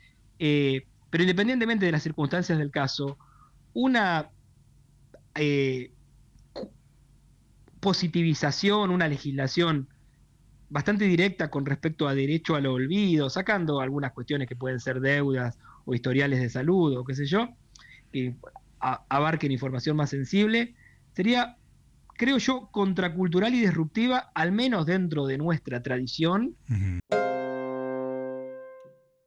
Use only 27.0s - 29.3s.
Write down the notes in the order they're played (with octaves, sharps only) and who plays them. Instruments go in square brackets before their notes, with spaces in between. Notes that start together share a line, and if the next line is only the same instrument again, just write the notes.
[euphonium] C3 [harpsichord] G#3 [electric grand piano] C5 [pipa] F5